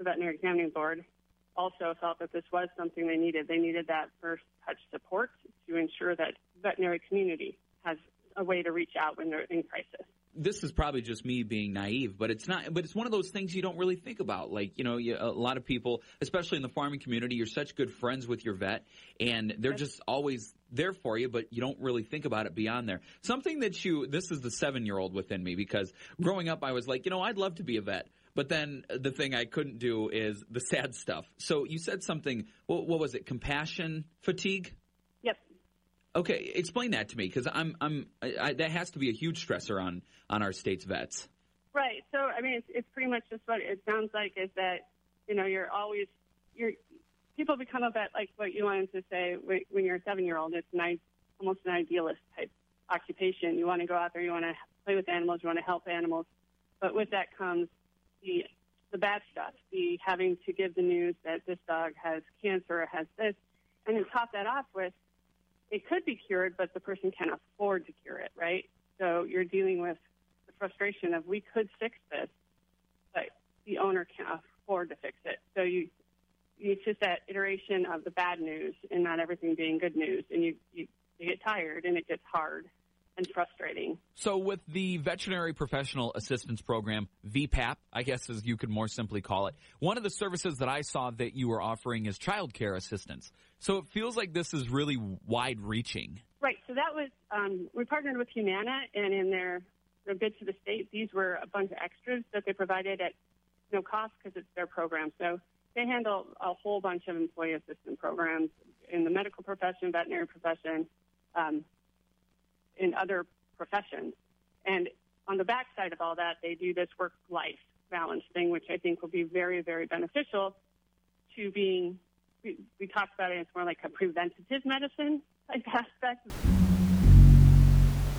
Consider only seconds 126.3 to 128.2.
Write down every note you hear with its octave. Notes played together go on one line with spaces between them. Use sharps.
F2 F#3
F#1